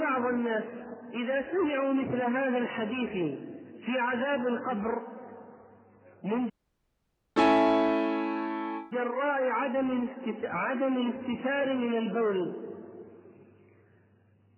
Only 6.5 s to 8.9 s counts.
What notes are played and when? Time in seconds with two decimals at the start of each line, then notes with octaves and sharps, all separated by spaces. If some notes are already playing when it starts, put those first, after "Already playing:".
7.36 A3 C#4 E4 E5 G#5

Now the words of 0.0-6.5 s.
بعض الناس إذا سمعوا مثل هذا الحديث في عذاب القبر من